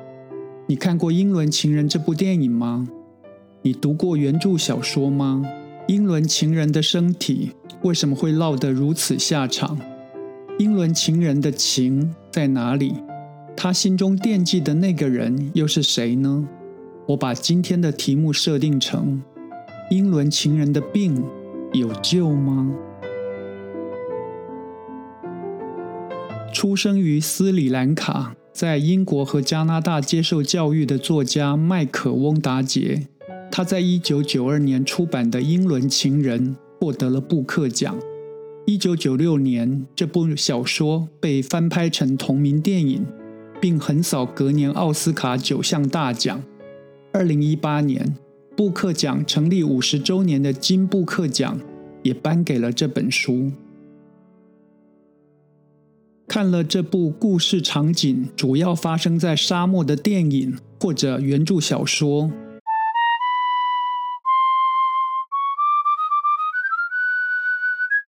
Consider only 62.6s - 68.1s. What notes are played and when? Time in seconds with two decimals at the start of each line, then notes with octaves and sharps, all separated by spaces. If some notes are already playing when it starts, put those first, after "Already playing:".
62.66 A5
62.93 A#5
63.19 B5
64.25 C6
65.32 C#6
65.57 D6
65.84 D6
65.97 D#6
66.10 D6
66.23 D6
66.37 D#6
66.52 F#6
66.63 G6
66.70 E6
66.76 F6
66.90 F#6
67.90 G#6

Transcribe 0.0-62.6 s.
你看过《英伦情人》这部电影吗？你读过原著小说吗？英伦情人的身体为什么会落得如此下场？英伦情人的情在哪里？他心中惦记的那个人又是谁呢？我把今天的题目设定成：英伦情人的病有救吗？出生于斯里兰卡，在英国和加拿大接受教育的作家麦克·翁达杰，他在一九九二年出版的《英伦情人》获得了布克奖。一九九六年，这部小说被翻拍成同名电影，并横扫隔年奥斯卡九项大奖。二零一八年，布克奖成立五十周年的金布克奖也颁给了这本书。看了这部故事场景主要发生在沙漠的电影或者原著小说，